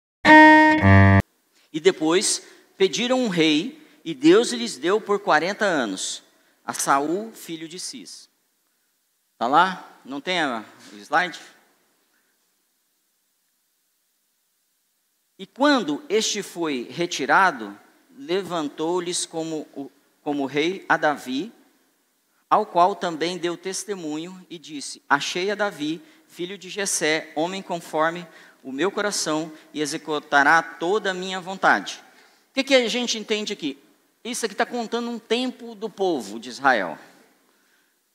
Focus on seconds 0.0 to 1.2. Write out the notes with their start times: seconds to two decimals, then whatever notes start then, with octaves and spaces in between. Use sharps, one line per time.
0.25 D#4
0.81 G2